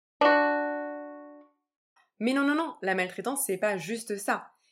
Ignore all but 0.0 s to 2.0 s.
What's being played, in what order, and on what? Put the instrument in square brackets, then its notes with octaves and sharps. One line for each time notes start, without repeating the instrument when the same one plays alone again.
[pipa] D4 F#4